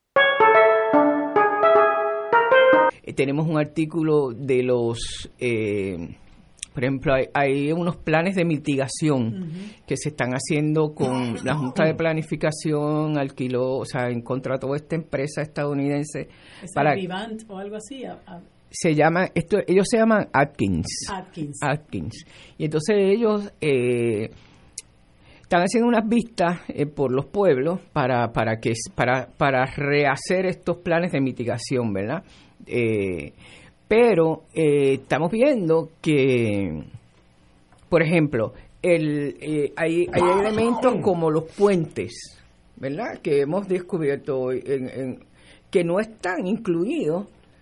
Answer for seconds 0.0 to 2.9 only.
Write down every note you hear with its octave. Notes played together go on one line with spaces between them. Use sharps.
C#5
A4
E5
D4
G#4
E5
G#4
A#4
C5
D#4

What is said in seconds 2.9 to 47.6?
Eh, tenemos un artículo de los, eh, por ejemplo, hay, hay unos planes de mitigación que se están haciendo con la Junta de Planificación, alquiló, o sea, en contrato esta empresa estadounidense ¿Es para Vivant o algo así? a- a- se llama esto ellos se llaman Atkins. Atkins. Atkins. Y entonces ellos eh, están haciendo unas vistas eh, por los pueblos para para que para para rehacer estos planes de mitigación verdad Eh, pero eh, estamos viendo que por ejemplo el, eh, hay, hay elementos como los puentes verdad que hemos descubierto en- que no están incluidos